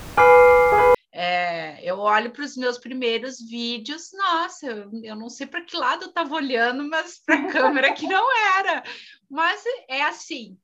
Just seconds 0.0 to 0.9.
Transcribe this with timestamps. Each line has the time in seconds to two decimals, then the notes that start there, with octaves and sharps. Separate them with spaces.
0.17 B4 G#5 D6 F6 C7
0.72 G#4
0.78 B4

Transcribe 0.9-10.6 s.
É, eu olho para os meus primeiros vídeos, nossa, eu, eu não sei para que lado eu estava olhando, mas para a câmera que não era. Mas é assim,